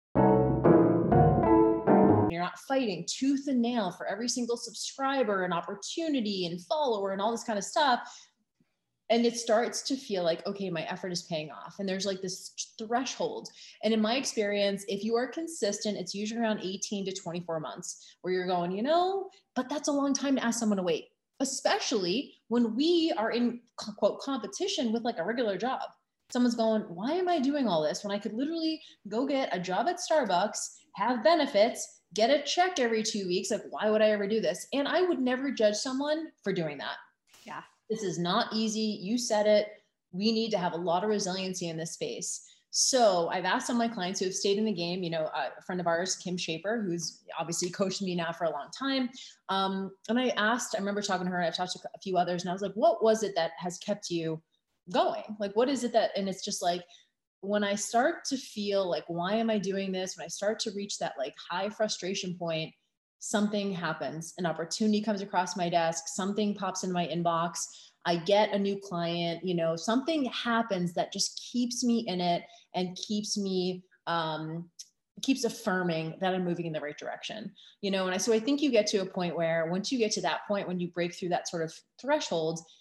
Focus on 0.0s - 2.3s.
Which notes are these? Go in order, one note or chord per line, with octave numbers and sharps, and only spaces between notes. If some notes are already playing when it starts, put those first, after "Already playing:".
C2 C#4 D#4 A4 F#5
A#2 D3 E3 F3 G#3
G#1 C#2 A#3 F4 C5 F#5
E4 A4
G3 A3 B3 D4 D#4 F4
G#2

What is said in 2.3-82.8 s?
you're not fighting tooth and nail for every single subscriber and opportunity and follower and all this kind of stuff. And it starts to feel like okay my effort is paying off. And there's like this threshold. And in my experience if you are consistent it's usually around 18 to 24 months where you're going you know but that's a long time to ask someone to wait especially when we are in quote competition with like a regular job someone's going, why am I doing all this when I could literally go get a job at Starbucks, have benefits, get a check every two weeks? Like, why would I ever do this? And I would never judge someone for doing that. Yeah. This is not easy. You said it. We need to have a lot of resiliency in this space. So I've asked some of my clients who have stayed in the game, you know, a friend of ours, Kim Schaper, who's obviously coached me now for a long time. Um, and I asked, I remember talking to her, I've talked to a few others, and I was like, what was it that has kept you going? Like what is it that and it's just like when i start to feel like why am i doing this? When i start to reach that like high frustration point something happens, an opportunity comes across my desk, something pops in my inbox, I get a new client, you know, something happens that just keeps me in it and keeps me um, keeps affirming that I'm moving in the right direction. You know, and I so I think you get to a point where once you get to that point when you break through that sort of threshold,